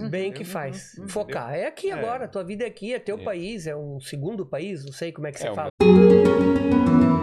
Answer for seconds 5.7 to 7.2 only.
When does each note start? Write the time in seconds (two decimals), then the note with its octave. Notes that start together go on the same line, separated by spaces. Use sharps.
5.80 F#3 G#4
5.95 A#3
6.10 C#4
6.25 C#4 A#4
6.41 C#4
6.56 C#4
6.71 B3
6.86 E3
7.01 E3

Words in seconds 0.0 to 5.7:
Uhum. Bem entendeu? que faz. uhum. Focar. É aqui É. agora, tua vida é aqui, é teu É. país, é um segundo país, não sei como é que você é o fala.